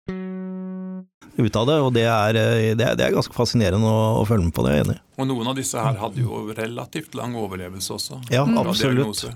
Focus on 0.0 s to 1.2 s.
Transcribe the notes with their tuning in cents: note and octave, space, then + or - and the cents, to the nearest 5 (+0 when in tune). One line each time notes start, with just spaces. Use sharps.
F#3 +15